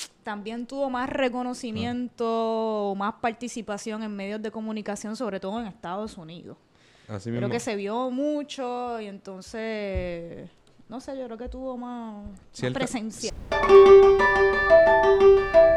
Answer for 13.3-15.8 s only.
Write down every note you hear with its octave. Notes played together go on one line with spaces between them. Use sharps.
D5 A5
C#6
G4
C#6
G4 C#6
G4
D5 B5
G4
D5
E4
G4 A5
G4
G4
D5
E4